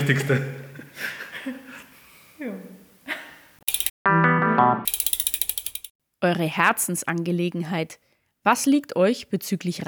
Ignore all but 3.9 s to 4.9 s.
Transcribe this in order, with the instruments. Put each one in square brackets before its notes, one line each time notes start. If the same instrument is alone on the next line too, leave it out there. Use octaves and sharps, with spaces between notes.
[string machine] E3 [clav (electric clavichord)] G3
[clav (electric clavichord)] B3
[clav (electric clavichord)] G3 [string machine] A3
[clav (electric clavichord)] B2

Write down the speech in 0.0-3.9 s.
Wichtigste. Ja.